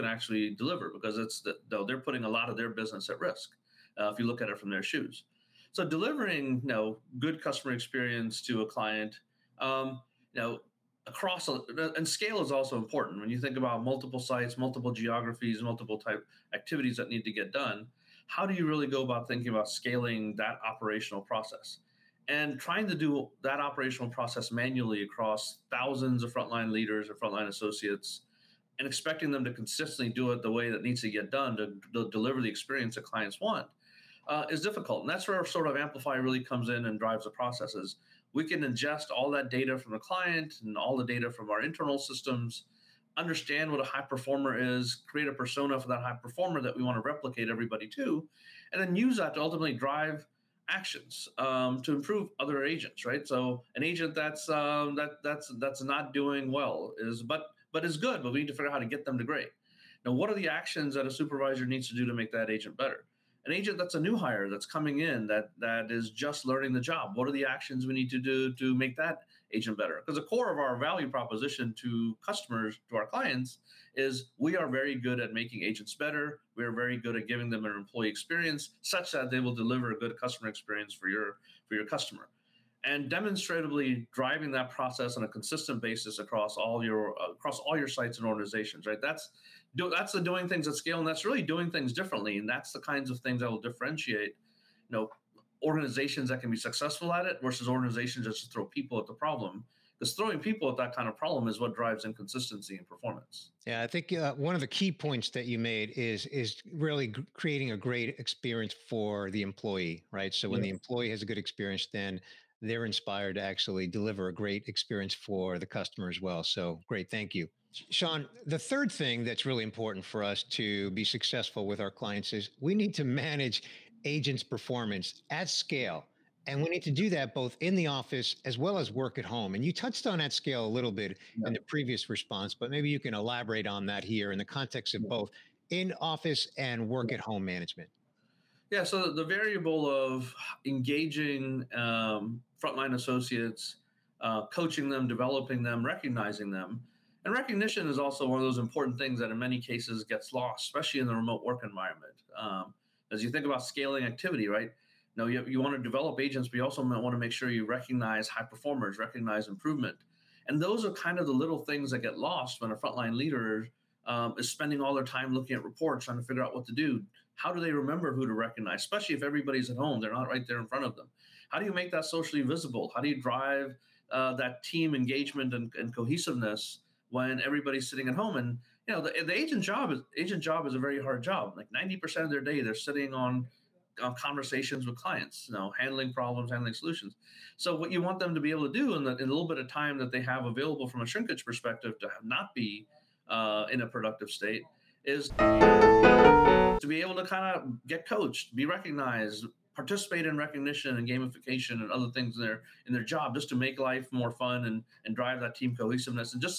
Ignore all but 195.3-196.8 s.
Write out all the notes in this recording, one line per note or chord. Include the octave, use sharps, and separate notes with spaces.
A2 D#5
F3 G#3 B3 A4
A2 A4
F3 G#3 B3 B4
A4
D3 A#4
F#3 B3 A4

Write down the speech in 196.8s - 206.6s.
to be able to kind of get coached, be recognized, participate in recognition and gamification and other things in their in their job just to make life more fun and and drive that team cohesiveness and just